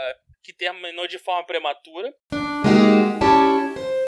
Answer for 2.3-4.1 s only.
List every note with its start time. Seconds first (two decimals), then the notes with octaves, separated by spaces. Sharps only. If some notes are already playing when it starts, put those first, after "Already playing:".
2.32 D4
2.64 G#3 A#3 D#4 F#4 G4
3.21 C#4 E4 G4 C#5 D5 A5
3.76 C5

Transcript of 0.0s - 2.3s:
que terminou de forma prematura.